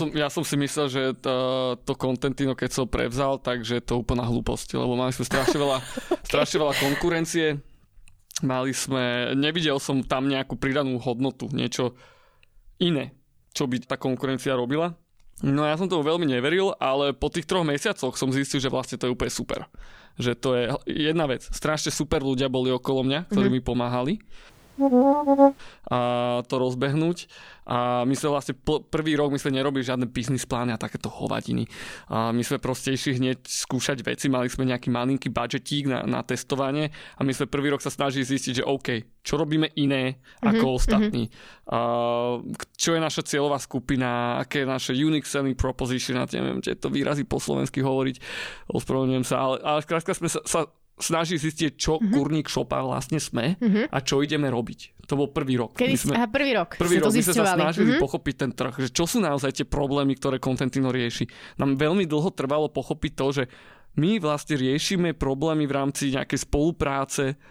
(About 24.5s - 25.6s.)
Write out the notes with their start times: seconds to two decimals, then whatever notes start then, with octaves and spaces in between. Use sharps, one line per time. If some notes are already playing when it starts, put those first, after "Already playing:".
24.78 C#4
24.90 B3
25.01 C#4
25.12 D4
25.25 C#4
25.36 C#4